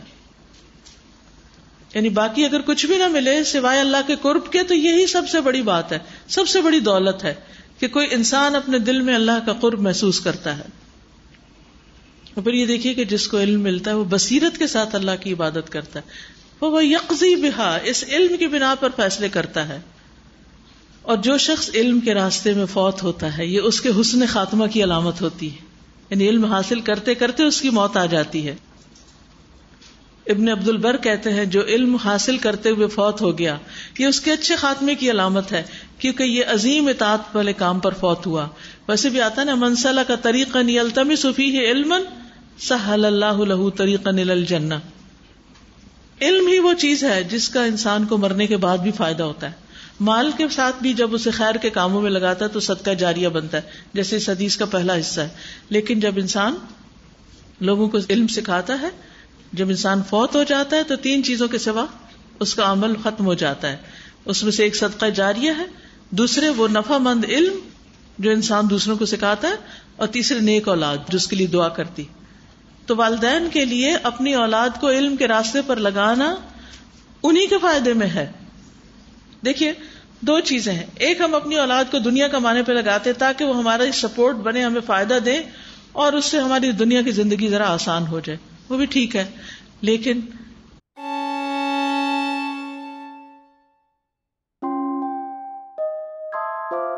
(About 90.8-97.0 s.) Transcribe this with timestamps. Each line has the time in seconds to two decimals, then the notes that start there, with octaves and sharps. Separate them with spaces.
91.01 C#4 A5
94.62 C#4 F4 G5 C6
95.02 G5
95.78 D#5
96.32 E5 A5 C6 D#6 E6 G#6
96.71 F4 C5 E5 F5 D6